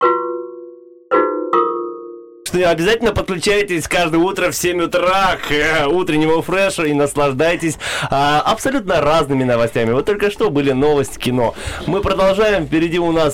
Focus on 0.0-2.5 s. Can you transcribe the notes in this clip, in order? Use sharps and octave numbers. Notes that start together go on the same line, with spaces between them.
F4 F#4 B4 C#6
D#4 F4 F#4 G#4 B4 C5
F4 A4 A#4 C#6 D#6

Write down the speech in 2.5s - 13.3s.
что обязательно подключайтесь каждое утро в 7 утра к э, утреннему фрешу и наслаждайтесь а, абсолютно разными новостями. Вот только что были новости кино. Мы продолжаем. Впереди у нас